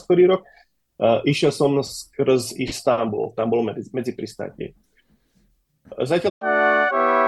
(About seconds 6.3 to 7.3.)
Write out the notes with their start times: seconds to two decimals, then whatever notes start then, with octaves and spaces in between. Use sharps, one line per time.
6.43 A3 D4 F#4 D5 F#5
6.92 B3 E4 G4 C#5 E5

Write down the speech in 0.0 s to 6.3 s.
ktorý rok. Uh, išiel som skrz Istanbul, tam bolo medzi, medzi pristátie. Zatiaľ